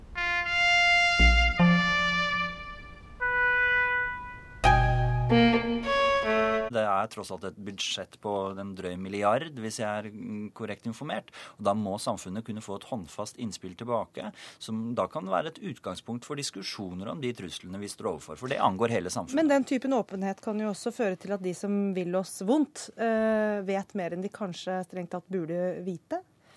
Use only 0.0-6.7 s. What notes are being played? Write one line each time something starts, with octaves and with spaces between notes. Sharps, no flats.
F4
F5
A#1
F3 D5
B4
G1 B2 D#5 G5 G#5
A#3
C#5
A3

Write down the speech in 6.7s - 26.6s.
Det er tross alt et budsjett på en drøy milliard, hvis jeg er korrekt informert. Og Da må samfunnet kunne få et håndfast innspill tilbake, som da kan være et utgangspunkt for diskusjoner om de truslene vi står overfor. For det angår hele samfunnet. Men den typen åpenhet kan jo også føre til at de som vil oss vondt, eh, vet mer enn de kanskje strengt tatt burde vite?